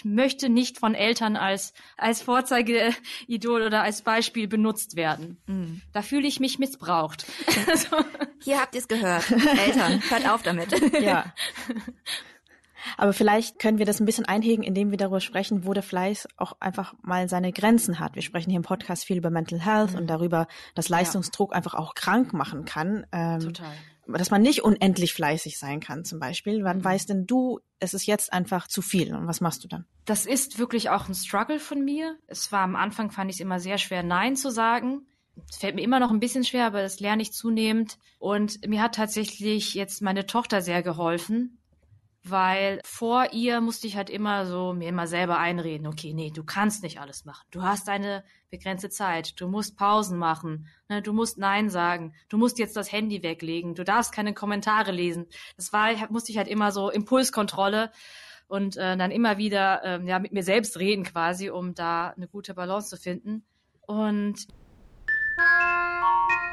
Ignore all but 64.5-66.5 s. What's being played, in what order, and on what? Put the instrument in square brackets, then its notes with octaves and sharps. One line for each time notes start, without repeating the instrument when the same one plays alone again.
[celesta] A6
[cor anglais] F4 [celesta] G#6
[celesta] E7
A#5 C#6
[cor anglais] F4 [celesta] A#6 D#7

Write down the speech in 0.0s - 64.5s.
möchte nicht von Eltern als, als Vorzeigeidol oder als Beispiel benutzt werden. Mhm. Da fühle ich mich missbraucht. Hier habt ihr es gehört. Eltern, hört auf damit. Ja. Aber vielleicht können wir das ein bisschen einhegen, indem wir darüber sprechen, wo der Fleiß auch einfach mal seine Grenzen hat. Wir sprechen hier im Podcast viel über Mental Health mhm. und darüber, dass Leistungsdruck ja. einfach auch krank machen kann. Ähm, Total. Dass man nicht unendlich fleißig sein kann, zum Beispiel. Wann mhm. weißt denn du, es ist jetzt einfach zu viel und was machst du dann? Das ist wirklich auch ein Struggle von mir. Es war am Anfang, fand ich es immer sehr schwer, Nein zu sagen. Es fällt mir immer noch ein bisschen schwer, aber das lerne ich zunehmend. Und mir hat tatsächlich jetzt meine Tochter sehr geholfen, weil vor ihr musste ich halt immer so mir immer selber einreden, okay, nee, du kannst nicht alles machen. Du hast eine begrenzte Zeit. Du musst Pausen machen. Ne? Du musst Nein sagen. Du musst jetzt das Handy weglegen. Du darfst keine Kommentare lesen. Das war, musste ich halt immer so Impulskontrolle und äh, dann immer wieder äh, ja mit mir selbst reden quasi, um da eine gute Balance zu finden. Und